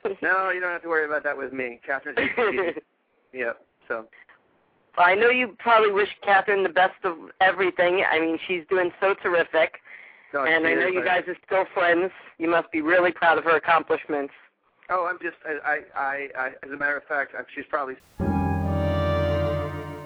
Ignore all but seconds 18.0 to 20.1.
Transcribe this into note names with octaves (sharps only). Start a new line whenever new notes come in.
F2 D#3 G3 C#4 G#5
D3 D#4 F4 D5